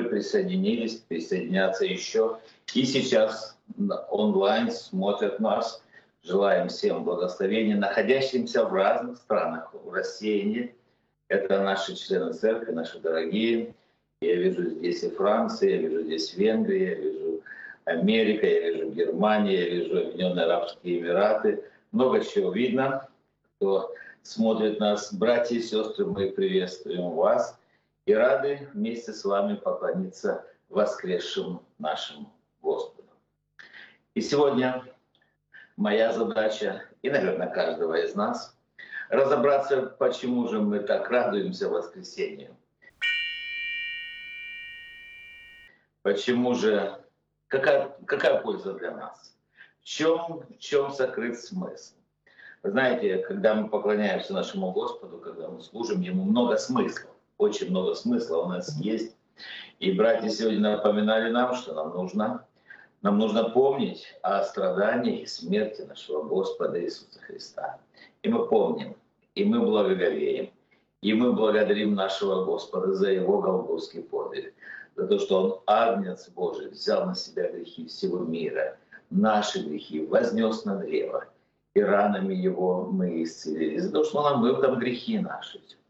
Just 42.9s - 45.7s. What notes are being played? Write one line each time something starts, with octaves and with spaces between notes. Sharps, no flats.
F#6 A#6 C#7 D7 F7 F#7